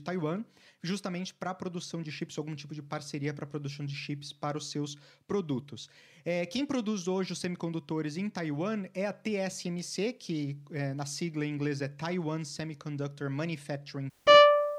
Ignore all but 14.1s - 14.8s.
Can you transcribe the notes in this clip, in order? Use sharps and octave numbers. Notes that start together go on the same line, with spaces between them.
D5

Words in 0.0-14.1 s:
Taiwan, justamente para a produção de chips, algum tipo de parceria para a produção de chips para os seus produtos. É, quem produz hoje os semicondutores em Taiwan é a TSMC, que é, na sigla em inglês é Taiwan Semiconductor Manufacturing